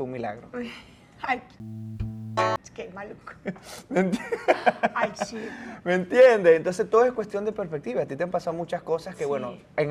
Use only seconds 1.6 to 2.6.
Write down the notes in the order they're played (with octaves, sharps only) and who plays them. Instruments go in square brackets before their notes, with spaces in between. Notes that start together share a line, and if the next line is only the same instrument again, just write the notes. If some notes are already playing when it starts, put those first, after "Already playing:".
Already playing: [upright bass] A2
A2
[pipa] D#3 F#3 A3